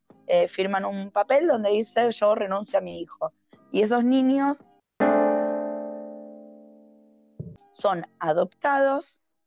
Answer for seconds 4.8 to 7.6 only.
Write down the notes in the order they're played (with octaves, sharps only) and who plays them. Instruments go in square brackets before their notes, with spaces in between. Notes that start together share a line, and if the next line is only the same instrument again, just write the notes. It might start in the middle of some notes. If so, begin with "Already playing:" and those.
[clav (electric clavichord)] A3 C4 D4 G#4